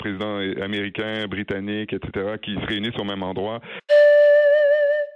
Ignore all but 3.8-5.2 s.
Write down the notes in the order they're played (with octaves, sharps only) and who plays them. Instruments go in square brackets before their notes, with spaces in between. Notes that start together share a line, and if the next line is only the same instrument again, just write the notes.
[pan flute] D5